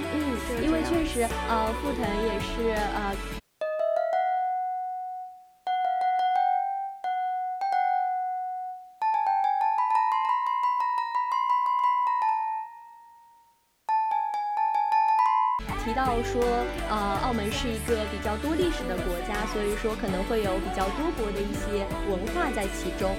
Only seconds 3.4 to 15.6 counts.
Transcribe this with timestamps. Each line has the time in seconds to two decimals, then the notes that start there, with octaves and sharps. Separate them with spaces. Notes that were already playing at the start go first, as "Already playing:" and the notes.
3.61 D#5
3.79 E5
3.97 F5
4.13 F#5
5.67 F#5
5.85 F5
6.01 F#5
6.19 F#5
6.36 G5
7.04 F#5
7.61 G5
7.72 F#5
9.02 A5
9.14 G#5
9.27 G5
9.44 G#5
9.61 A5
9.78 B5
9.90 A5
9.95 A#5
10.12 C6
10.25 A#5
10.29 B5
10.47 C6
10.63 B5
10.80 A#5
10.98 A#5
11.15 B5
11.32 C6
11.50 B5
11.66 C6
11.79 C6
11.84 B5
12.07 A#5
12.22 A5
12.29 A#5
13.89 A5
14.11 G#5
14.34 G#5
14.57 A5
14.75 G#5
14.92 A5
15.08 A5
15.19 B5
15.26 C6